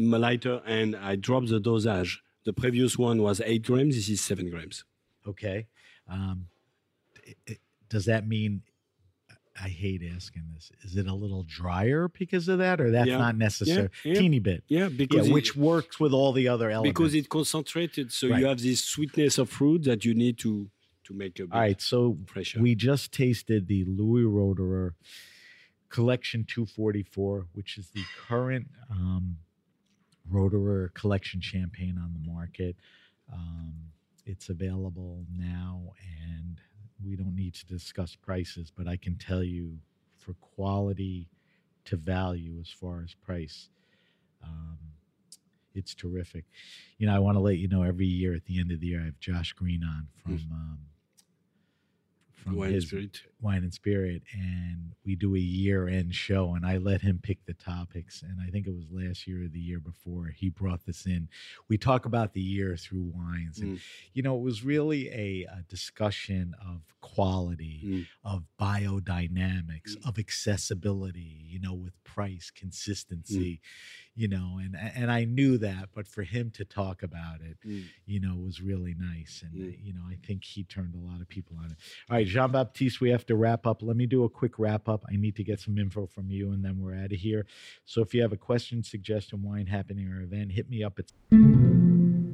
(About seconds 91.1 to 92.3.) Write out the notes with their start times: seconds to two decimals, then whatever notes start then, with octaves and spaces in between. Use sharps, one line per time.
91.32 A3
91.43 C#3
91.54 B2
91.64 F3